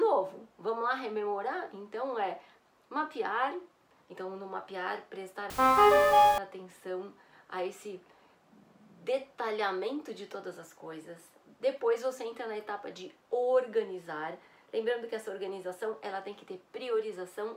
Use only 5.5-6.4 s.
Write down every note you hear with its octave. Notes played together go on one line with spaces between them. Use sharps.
C4
G#4
D5
G#5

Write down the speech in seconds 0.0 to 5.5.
novo. Vamos lá rememorar? Então é mapear, então no mapear prestar